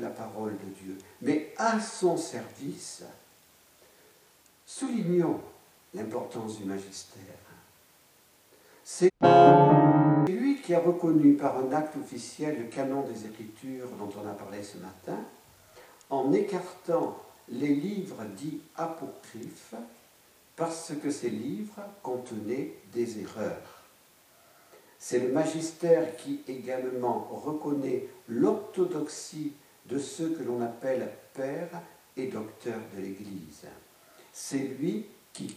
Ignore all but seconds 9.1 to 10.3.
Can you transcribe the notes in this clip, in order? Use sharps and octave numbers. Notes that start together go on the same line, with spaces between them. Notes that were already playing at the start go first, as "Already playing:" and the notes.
C#3 F3 C#4
D3 D4
D#3 D#4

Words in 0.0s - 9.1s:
la parole de Dieu, mais à son service. Soulignons l'importance du magistère. C'est